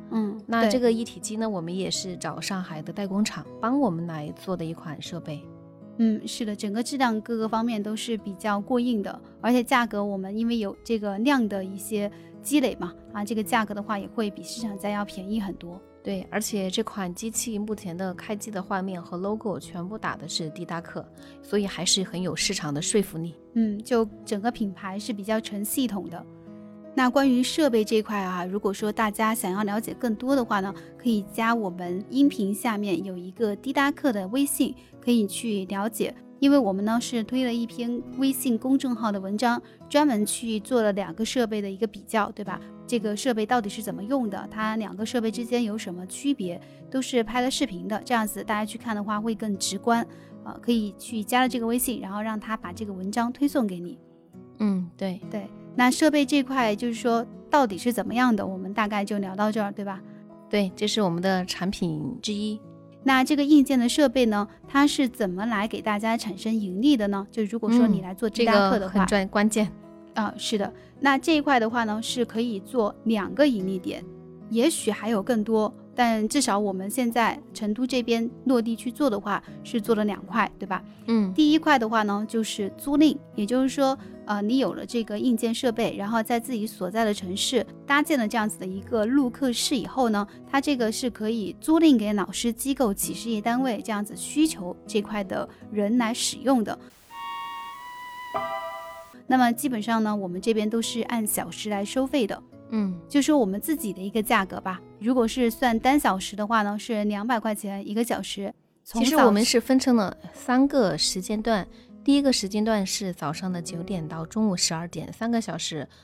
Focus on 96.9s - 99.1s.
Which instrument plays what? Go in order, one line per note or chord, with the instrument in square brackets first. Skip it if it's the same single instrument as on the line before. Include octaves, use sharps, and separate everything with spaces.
[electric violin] A#5 C#6
B5
[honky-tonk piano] E5 G5 D6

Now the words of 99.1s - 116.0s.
那么基本上呢，我们这边都是按小时来收费的。嗯，就说我们自己的一个价格吧。如果是算单小时的话呢，是两百块钱一个小时。其实我们是分成了三个时间段，第一个时间段是早上的九点到中午十二点，三个小时，